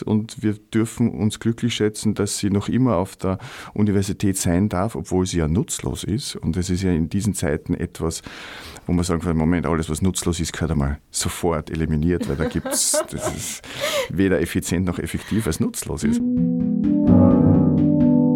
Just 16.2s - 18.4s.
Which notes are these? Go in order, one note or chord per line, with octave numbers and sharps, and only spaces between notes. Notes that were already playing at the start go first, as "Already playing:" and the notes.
Already playing: B3
F3
G#3
D4
F#2 B3
D#3
G3
D4
B3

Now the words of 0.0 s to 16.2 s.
Und wir dürfen uns glücklich schätzen, dass sie noch immer auf der Universität sein darf, obwohl sie ja nutzlos ist. Und das ist ja in diesen Zeiten etwas, wo man sagen kann, Moment, alles was nutzlos ist, gehört einmal sofort eliminiert, weil da gibt es, das ist weder effizient noch effektiv, als nutzlos ist.